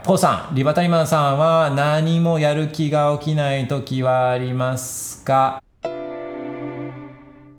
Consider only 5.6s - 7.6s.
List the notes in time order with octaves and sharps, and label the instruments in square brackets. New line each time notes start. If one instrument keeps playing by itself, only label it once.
[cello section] C3 D4 [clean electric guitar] F4 B4 E5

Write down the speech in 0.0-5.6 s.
ポーさん、リバタリマンさんは何もやる気が起きない時はありますか？